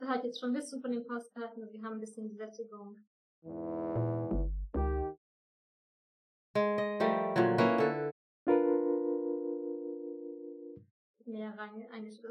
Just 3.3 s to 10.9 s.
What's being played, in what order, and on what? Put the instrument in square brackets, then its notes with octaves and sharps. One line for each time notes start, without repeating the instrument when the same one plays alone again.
[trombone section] E2 G#2 E3
[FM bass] A#2
G1
[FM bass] C#2 [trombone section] D#3 G4
[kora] G#3
D#5
F3 G3 A3 A#4
A#2 D3 F3 F#3
A#3 C#4 E4 B4
D3 A4
[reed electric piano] D4 F4 A#4 B4